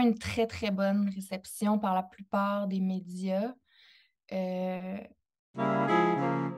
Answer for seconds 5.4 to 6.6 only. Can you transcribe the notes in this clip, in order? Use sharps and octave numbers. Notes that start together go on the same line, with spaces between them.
C#3 G3 A#3 E4
F3 G#3 E4 G#4
C#3 F3 A#3